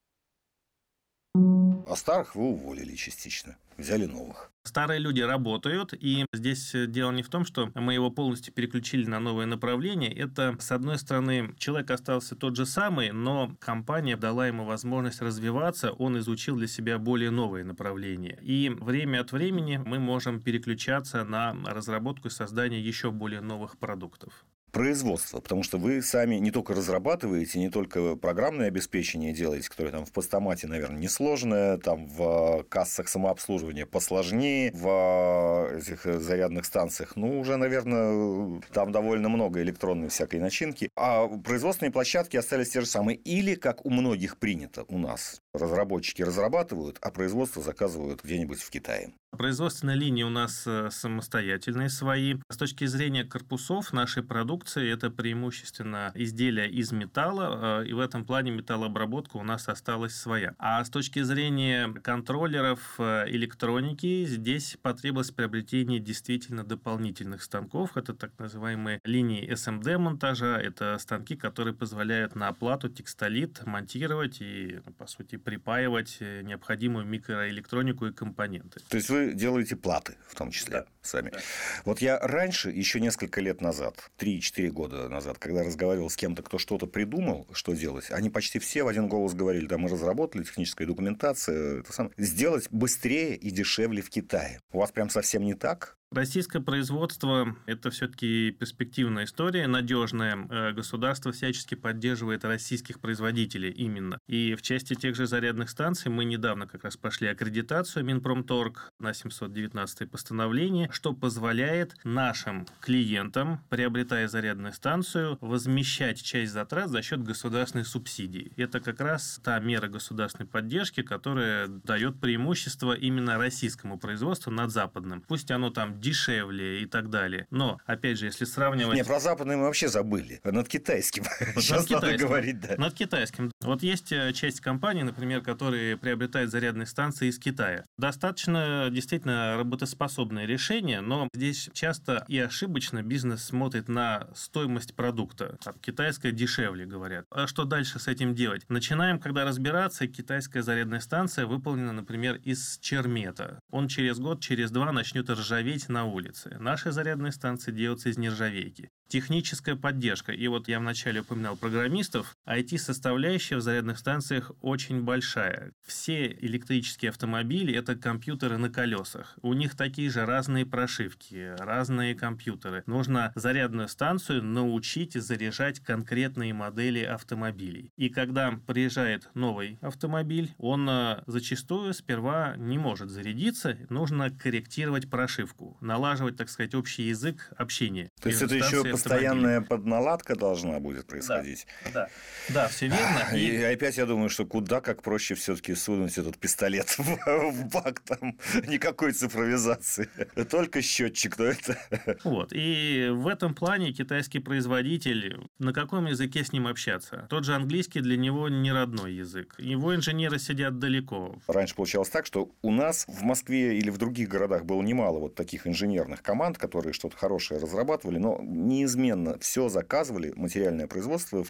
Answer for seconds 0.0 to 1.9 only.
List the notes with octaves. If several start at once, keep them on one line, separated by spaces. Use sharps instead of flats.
F#3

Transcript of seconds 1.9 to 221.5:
а старых вы уволили частично? Взяли новых. Старые люди работают, и здесь дело не в том, что мы его полностью переключили на новое направление. Это, с одной стороны, человек остался тот же самый, но компания дала ему возможность развиваться, он изучил для себя более новые направления. И время от времени мы можем переключаться на разработку и создание еще более новых продуктов производства, потому что вы сами не только разрабатываете, не только программное обеспечение делаете, которое там в постамате, наверное, несложное, там в кассах самообслуживания посложнее, в этих зарядных станциях, ну, уже, наверное, там довольно много электронной всякой начинки, а производственные площадки остались те же самые. Или, как у многих принято у нас, разработчики разрабатывают, а производство заказывают где-нибудь в Китае. Производственные линии у нас э, самостоятельные свои. С точки зрения корпусов нашей продукции это преимущественно изделия из металла, э, и в этом плане металлообработка у нас осталась своя. А с точки зрения контроллеров э, электроники, здесь потребовалось приобретение действительно дополнительных станков. Это так называемые линии SMD монтажа. Это станки, которые позволяют на оплату текстолит монтировать и, по сути, припаивать необходимую микроэлектронику и компоненты. То есть вы вы делаете платы, в том числе, да. сами. Да. Вот я раньше, еще несколько лет назад, 3-4 года назад, когда разговаривал с кем-то, кто что-то придумал, что делать, они почти все в один голос говорили, да, мы разработали техническая документация, это сам... сделать быстрее и дешевле в Китае. У вас прям совсем не так? Российское производство– это все-таки перспективная история, надежная. Э, государство всячески поддерживает российских производителей именно. И в части тех же зарядных станций мы недавно как раз пошли аккредитацию Минпромторг на 719 постановление, что позволяет нашим клиентам, приобретая зарядную станцию, возмещать часть затрат за счет государственной субсидии. Это как раз та мера государственной поддержки, которая дает преимущество именно российскому производству над западным. Пусть оно там дешевле и так далее. Но, опять же, если сравнивать... Не, про западный мы вообще забыли. Над китайским. Сейчас над надо говорить, да. Над китайским. Вот есть э, часть компаний, например, которые приобретают зарядные станции из Китая. Достаточно действительно работоспособное решение, но здесь часто и ошибочно бизнес смотрит на стоимость продукта. Там, китайская дешевле, говорят. А что дальше с этим делать? Начинаем, когда разбираться, китайская зарядная станция выполнена, например, из чермета. Он через год, через два начнет ржаветь на улице. Наши зарядные станции делаются из нержавейки. Техническая поддержка. И вот я вначале упоминал программистов. IT-составляющая в зарядных станциях очень большая. Все электрические автомобили– это компьютеры на колесах. У них такие же разные прошивки, разные компьютеры. Нужно зарядную станцию научить заряжать конкретные модели автомобилей. И когда приезжает новый автомобиль, он э, зачастую сперва не может зарядиться, нужно корректировать прошивку, налаживать, так сказать, общий язык общения. То есть это еще постоянная подналадка должна будет происходить. Да, да, да все верно. И... и опять я думаю, что куда как проще все-таки сунуть этот пистолет в, в бак, там никакой цифровизации, только счетчик, но это... Вот, и в этом плане китайский производитель, на каком языке с ним общаться? Тот же английский для него не родной язык. Его инженеры сидят далеко. Раньше получалось так, что у нас в Москве или в других городах было немало вот таких инженерных команд, которые что-то хорошее разрабатывали, но не неизменно все заказывали, материальное производство, в